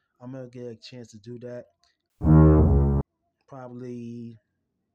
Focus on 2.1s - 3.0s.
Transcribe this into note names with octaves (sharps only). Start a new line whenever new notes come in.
D#2
C#2